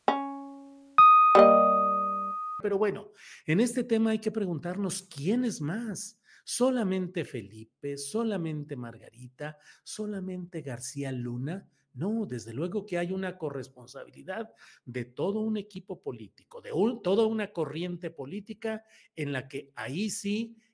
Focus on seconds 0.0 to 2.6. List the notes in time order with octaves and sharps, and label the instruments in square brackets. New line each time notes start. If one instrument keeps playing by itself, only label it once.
[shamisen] C#4
[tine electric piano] D#6
[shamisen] G3 A#3 D#5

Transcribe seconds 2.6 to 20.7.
Pero bueno, en este tema hay que preguntarnos quién es más. Solamente Felipe, solamente Margarita, solamente García Luna. No, desde luego que hay una corresponsabilidad de todo un equipo político, de toda una corriente política en la que ahí sí